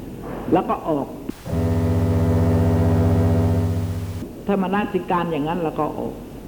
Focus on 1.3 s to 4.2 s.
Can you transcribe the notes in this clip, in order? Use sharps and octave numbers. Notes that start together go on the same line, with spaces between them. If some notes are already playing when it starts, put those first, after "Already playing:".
E2 G2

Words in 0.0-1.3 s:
แล้วก็ออก